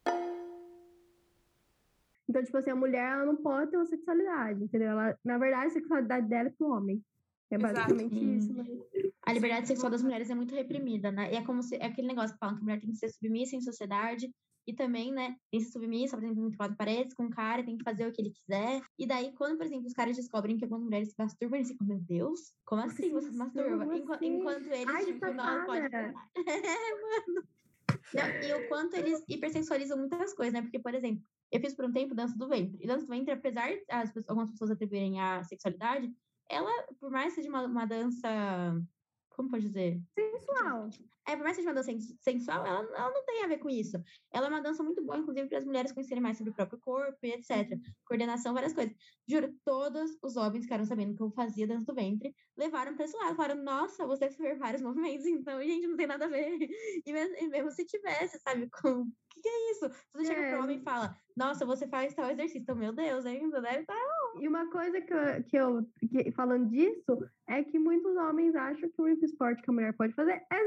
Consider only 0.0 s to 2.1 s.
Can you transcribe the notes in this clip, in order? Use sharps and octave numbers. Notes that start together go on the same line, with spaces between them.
F4 B5